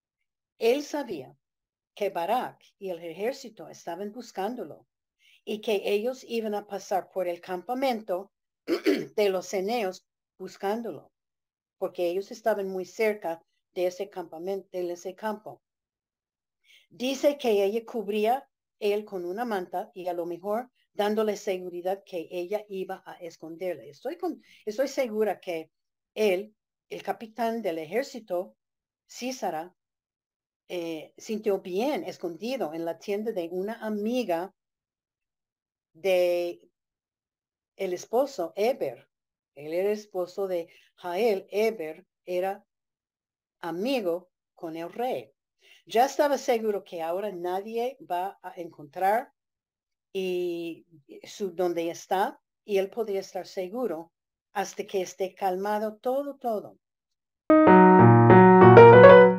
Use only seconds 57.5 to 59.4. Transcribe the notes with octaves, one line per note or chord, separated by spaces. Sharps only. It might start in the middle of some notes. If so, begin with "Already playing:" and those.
Already playing: D#4
F#3
A#2
F#3
A#2 F#4
A#4
F#3 B4
C#5
B4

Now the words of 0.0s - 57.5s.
Él sabía que Barak y el ejército estaban buscándolo y que ellos iban a pasar por el campamento de los ceneos buscándolo porque ellos estaban muy cerca de ese campamento, de ese campo. Dice que ella cubría él con una manta y a lo mejor dándole seguridad que ella iba a esconderle. Estoy, con, estoy segura que él, el capitán del ejército, Císara, eh, sintió bien escondido en la tienda de una amiga de el esposo Eber. Él era esposo de Jael. Eber era amigo con el rey. Ya estaba seguro que ahora nadie va a encontrar y su donde está y él podría estar seguro hasta que esté calmado todo, todo.